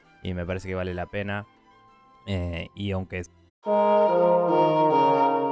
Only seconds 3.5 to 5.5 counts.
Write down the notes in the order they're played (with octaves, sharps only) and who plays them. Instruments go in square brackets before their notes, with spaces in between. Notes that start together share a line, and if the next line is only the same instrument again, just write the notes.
[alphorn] G#3 [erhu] A#4
[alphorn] F3
[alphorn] D#3 [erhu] A#4
[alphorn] C#3 [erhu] A#4